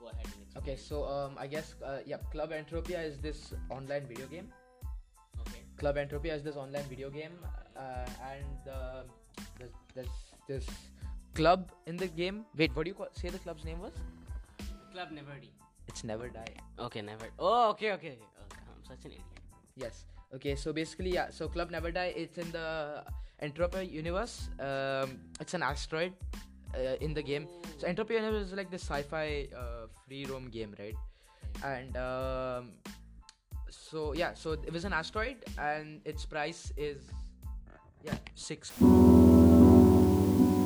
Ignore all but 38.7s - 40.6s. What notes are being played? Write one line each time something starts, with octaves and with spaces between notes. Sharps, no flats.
E2 G2 F#3 B3 F#4
G2 F#3 B3 F#4
G2 F#3 B3 F#4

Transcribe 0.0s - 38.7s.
go ahead and explain? Okay, so um, I guess uh, yeah, Club Entropia is this online video game. Okay. Club Entropia is this online video game, uh, and uh, there's, there's this club in the game. Wait, what do you call, say the club's name was? Club Neverdie. It's Never Die. Okay, never. Oh, okay, okay. okay. okay. I'm such an idiot. Yes. Okay, so basically, yeah. So Club Never Die. It's in the Entropia universe. Um, it's an asteroid uh, in the game. So Entropia universe is like the sci-fi uh, free roam game, right? And um, so yeah, so it was an asteroid, and its price is yeah six